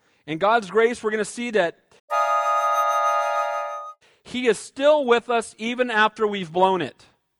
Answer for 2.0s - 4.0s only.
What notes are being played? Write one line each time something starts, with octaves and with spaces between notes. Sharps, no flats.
D5 E5 F5 G#5 A#5 D#6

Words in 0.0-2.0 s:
In God's grace, we're going to see that